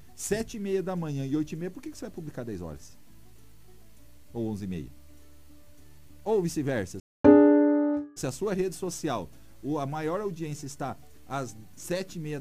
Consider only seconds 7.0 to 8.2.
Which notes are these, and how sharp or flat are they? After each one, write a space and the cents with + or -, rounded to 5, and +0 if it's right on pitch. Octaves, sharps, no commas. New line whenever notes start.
D4 +0 G#4 -5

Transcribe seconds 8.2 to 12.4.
se a sua rede social, o, a maior audiência está às 7 e meia